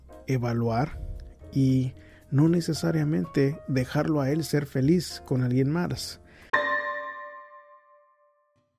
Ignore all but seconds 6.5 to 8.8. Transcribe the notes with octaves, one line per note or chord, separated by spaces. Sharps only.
D5 C6 A6 A#6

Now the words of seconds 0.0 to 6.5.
evaluar y no necesariamente dejarlo a él ser feliz con alguien más.